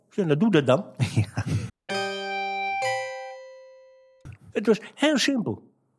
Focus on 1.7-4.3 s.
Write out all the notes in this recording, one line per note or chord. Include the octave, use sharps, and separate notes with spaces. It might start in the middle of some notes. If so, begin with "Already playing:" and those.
G3 D#5 G5
C5 B5